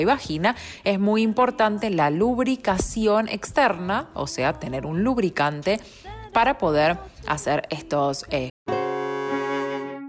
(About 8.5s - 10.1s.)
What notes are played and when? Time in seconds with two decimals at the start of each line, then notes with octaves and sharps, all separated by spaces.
8.68 C#3 F#4 C5
9.28 C#4